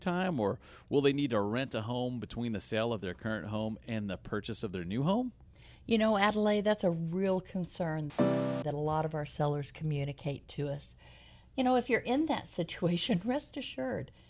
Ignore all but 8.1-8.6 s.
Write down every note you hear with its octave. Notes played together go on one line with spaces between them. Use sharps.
C3 E3 G3 D5